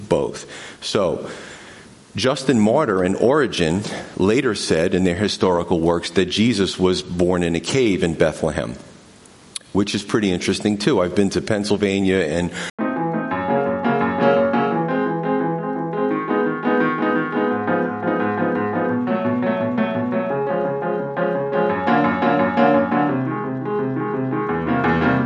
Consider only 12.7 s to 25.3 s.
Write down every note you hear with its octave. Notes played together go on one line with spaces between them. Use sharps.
A3 C4 D#4
E3
A3 C4 D#4
F#2
C#3 F#3 A#3 C#4
F#2
C#3 F#3 A#3 C#4
F#2
C#3 F#3 A#3 C#4
F#2
C#3 F#3 A#3 C#4
E3
G#3 C4
E3
G#3 C4
E3
G#3 C4
E3
G#3 C4
D#3
G#3 B3 D#4
D#3
G#3 B3 D#4
D#3
G#3 B3 D#4
D#3
G#3 B3 D#4
G#2
F3 G#3 B3 D#4
G#2
F3 G#3 B3 D#4
G#2
F3 G#3 B3 D#4
G#2
F3 G#3 B3 D#4
B2
F#3 A3
B2
F#3 A3
B2
F#3 A3
B2
F#3 A3
C#3
F3 G#3 C#4
C#3
F3 G#3 C#4
C#3
F3 G#3 C#4
C#3
F3 G#3 C#4
F#2
D3 F#3 A#3 C#4
F#2
D3 F#3 A#3 C#4
F#2
D3 F#3 A#3 C#4
F#2
D3 F#3 A#3 C#4
C3
D#3 G#3
C3
D#3 G#3
C3
D#3 G#3
C3
D#3 G#3
E2
C3 D#3 G3 A#3
E2
C3 D#3 G3 A#3